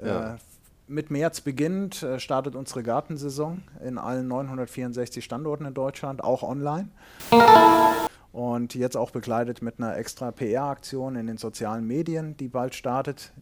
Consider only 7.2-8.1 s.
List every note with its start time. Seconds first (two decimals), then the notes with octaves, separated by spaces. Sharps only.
7.32 A#3
7.40 A#4
7.48 A4
7.55 E4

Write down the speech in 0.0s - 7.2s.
Ja. Äh, mit März beginnt, äh, startet unsere Gartensaison in allen 964 Standorten in Deutschland, auch online.